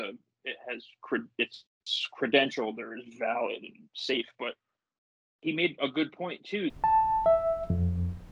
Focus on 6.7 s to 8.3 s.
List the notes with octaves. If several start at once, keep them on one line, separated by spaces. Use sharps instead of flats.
A5
E5
F2